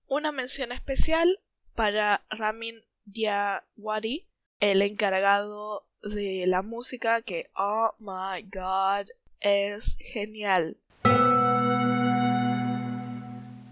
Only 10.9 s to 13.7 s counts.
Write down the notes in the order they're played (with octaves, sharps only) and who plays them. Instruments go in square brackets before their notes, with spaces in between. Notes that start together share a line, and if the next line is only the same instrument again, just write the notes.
[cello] B2 G#3 [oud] B3 [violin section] F#5 [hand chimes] E6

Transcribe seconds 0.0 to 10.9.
Una mención especial para Ramin Djawadi el encargado de la música que, oh my god, es genial.